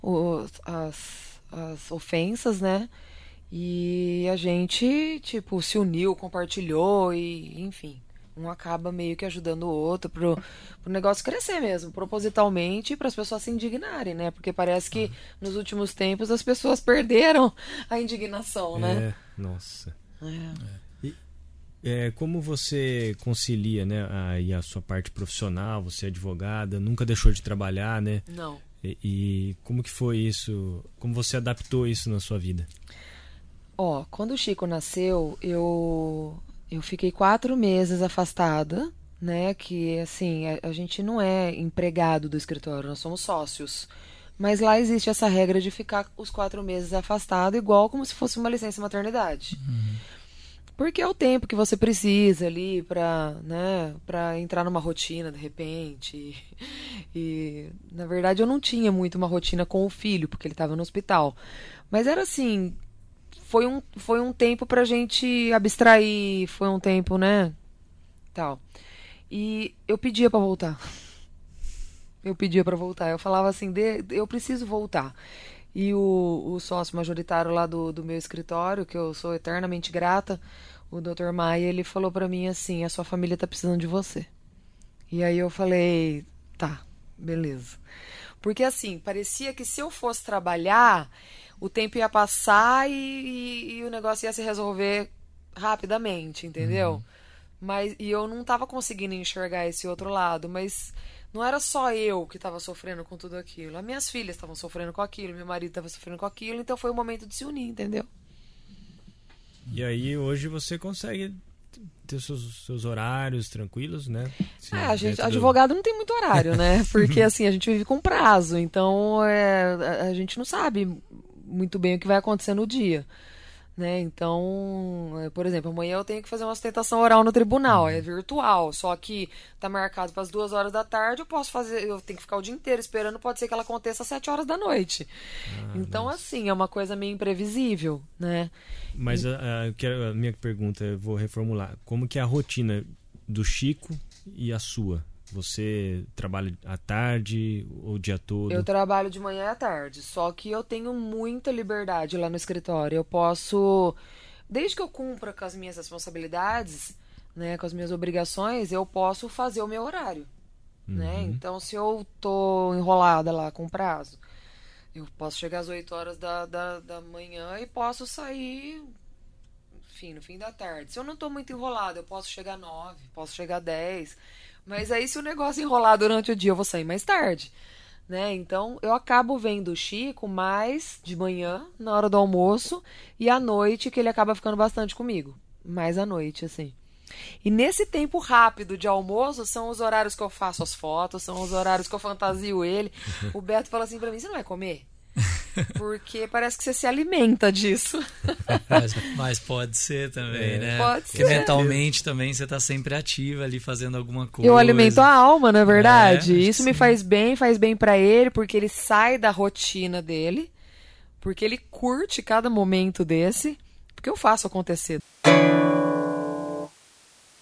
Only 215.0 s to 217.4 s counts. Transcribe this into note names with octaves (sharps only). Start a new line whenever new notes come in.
F2 D3 E3 D4 B4 C#5